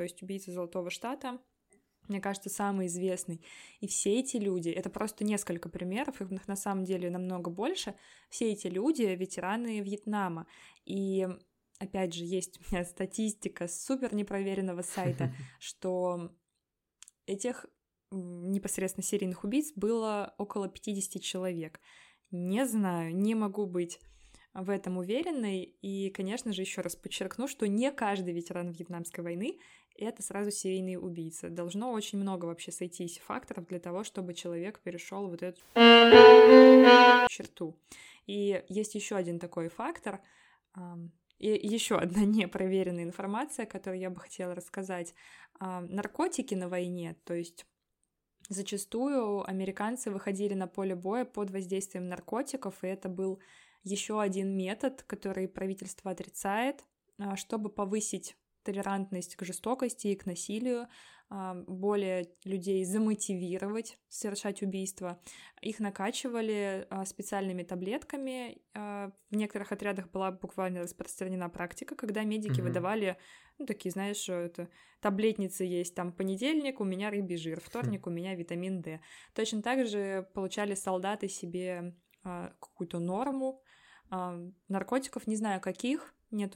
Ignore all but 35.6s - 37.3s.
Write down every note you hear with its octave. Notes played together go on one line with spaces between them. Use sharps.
A#3
B3 A4
C4
B3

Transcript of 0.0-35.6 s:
есть убийца Золотого Штата— мне кажется, самый известный. И все эти люди, это просто несколько примеров, их на самом деле намного больше, все эти люди— ветераны Вьетнама. И опять же, есть у меня статистика с супер непроверенного сайта, что этих непосредственно серийных убийц было около 50 человек. Не знаю, не могу быть в этом уверенной. И, конечно же, еще раз подчеркну, что не каждый ветеран Вьетнамской войны— это сразу серийный убийца. Должно очень много вообще сойтись факторов для того, чтобы человек перешел вот эту